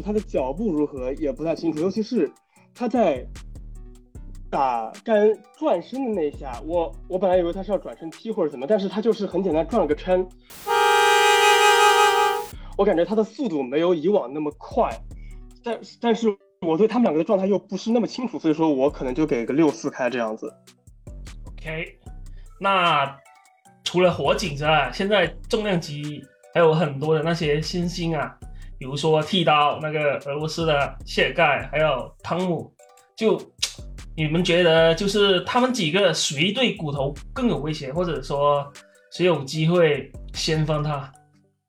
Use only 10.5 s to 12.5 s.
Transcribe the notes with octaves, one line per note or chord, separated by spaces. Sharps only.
G4 G#4 A#4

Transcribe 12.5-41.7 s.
我感觉他的速度没有以往那么快，但但是我对他们两个的状态又不是那么清楚，所以说我可能就给个六四开这样子。OK。那除了火警之外，现在重量级还有很多的那些新星啊，比如说剃刀那个俄罗斯的谢盖，还有汤姆，就你们觉得就是他们几个谁对骨头更有威胁，或者说谁有机会先翻他？